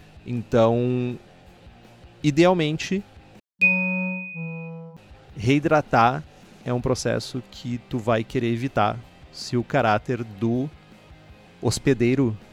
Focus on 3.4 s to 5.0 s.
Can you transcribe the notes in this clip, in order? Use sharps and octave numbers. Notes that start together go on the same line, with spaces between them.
F#3 D#7
E3